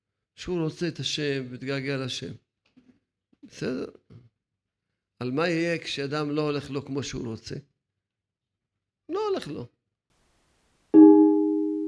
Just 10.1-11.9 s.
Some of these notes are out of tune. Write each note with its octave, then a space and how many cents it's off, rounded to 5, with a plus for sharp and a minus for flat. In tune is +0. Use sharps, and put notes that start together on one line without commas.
D#4 +0 G#4 -35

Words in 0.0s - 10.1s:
שהוא רוצה את השם ומתגעגע לשם. בסדר? על מה יהיה כשאדם לא הולך לו כמו שהוא רוצה? לא הולך לו.